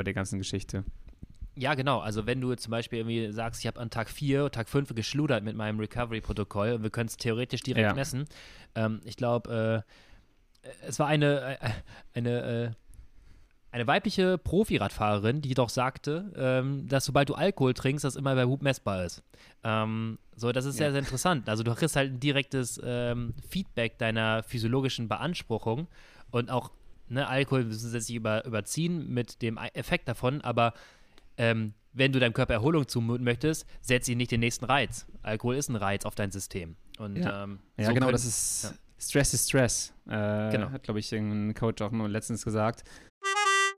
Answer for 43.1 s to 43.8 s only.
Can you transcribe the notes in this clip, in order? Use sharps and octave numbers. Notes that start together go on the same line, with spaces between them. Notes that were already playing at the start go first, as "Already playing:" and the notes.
G4
G#4
G4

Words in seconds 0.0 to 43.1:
der ganzen Geschichte. Ja, genau. Also wenn du zum Beispiel irgendwie sagst, ich habe an Tag 4, Tag 5 geschludert mit meinem Recovery-Protokoll und wir können es theoretisch direkt ja. messen. Ähm, ich glaube, äh, es war eine, äh, eine äh, eine weibliche Profiradfahrerin, die doch sagte, ähm, dass sobald du Alkohol trinkst, das immer bei Whoop messbar ist. Ähm, so, das ist ja. sehr, sehr interessant. Also du kriegst halt ein direktes ähm, Feedback deiner physiologischen Beanspruchung und auch, ne, Alkohol sich über, überziehen mit dem Effekt davon, aber ähm, wenn du deinem Körper Erholung zumuten möchtest, setz ihn nicht den nächsten Reiz. Alkohol ist ein Reiz auf dein System. Und, ja, ähm, ja so genau, können, das ist ja. Stress ist Stress. Äh, genau. Hat, glaube ich, ein Coach auch nur letztens gesagt.